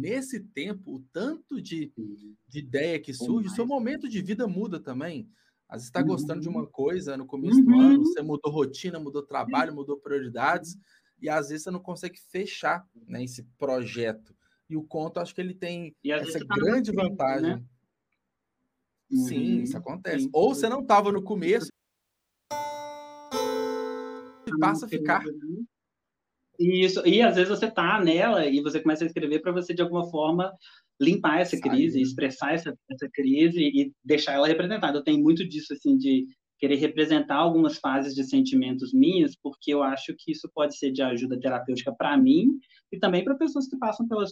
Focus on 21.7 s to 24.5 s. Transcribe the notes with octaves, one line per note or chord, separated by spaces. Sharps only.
D4
C4 A4 B4